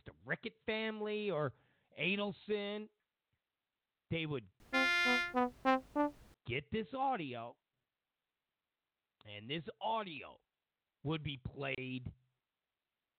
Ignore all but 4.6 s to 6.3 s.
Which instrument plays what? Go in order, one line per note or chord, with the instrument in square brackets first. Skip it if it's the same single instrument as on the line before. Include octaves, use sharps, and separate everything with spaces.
[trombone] C4 [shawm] F4
[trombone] B3
B3
C4
D4